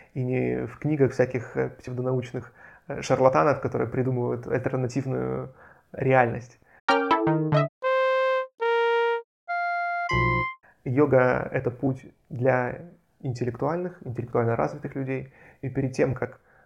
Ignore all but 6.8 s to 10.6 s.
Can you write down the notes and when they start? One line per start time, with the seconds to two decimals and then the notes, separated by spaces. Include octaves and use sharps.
6.88 C#4 A#4 G5 D6 F6
7.11 E4 A4
7.27 D#3
7.52 D3 D#5 E5
7.84 C5
8.61 A#4
9.49 F5
10.09 B1 F3 B5 C6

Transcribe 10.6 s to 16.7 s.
Йога— это путь для интеллектуальных, интеллектуально развитых людей. И перед тем, как